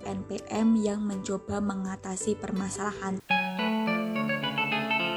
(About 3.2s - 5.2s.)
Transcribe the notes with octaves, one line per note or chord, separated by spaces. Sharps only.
F#3 G#5
A3 B4
F3 D5
D2 C#5
C#5
C#3 B4
A4
A3 G#4
A4
F3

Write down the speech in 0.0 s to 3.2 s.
NPM yang mencoba mengatasi permasalahan